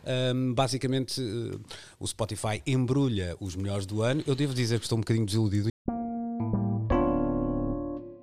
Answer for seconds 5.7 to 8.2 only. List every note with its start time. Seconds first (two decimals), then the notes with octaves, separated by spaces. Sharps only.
5.88 A#3
6.40 A2
6.53 G3 G#3 A#3
6.90 D1 B3 C4 D4 F4 C#5